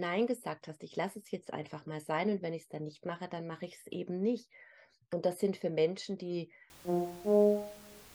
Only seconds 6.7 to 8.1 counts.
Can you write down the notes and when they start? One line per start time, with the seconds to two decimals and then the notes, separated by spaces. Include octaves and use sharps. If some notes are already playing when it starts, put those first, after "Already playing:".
6.86 F3
7.26 G#3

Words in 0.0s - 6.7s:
Nein gesagt hast, ich lasse es jetzt einfach mal sein und wenn ich es dann nicht mache, dann mache ich es eben nicht. Und das sind für Menschen, die